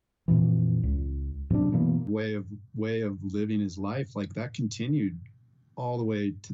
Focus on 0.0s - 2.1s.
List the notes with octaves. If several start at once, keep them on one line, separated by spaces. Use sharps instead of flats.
F2 A#2 E3
C#2
F#2 C3 C#4 D4
B2 E3 A#3 B3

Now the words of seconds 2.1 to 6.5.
way of way of living his life, like that continued all the way to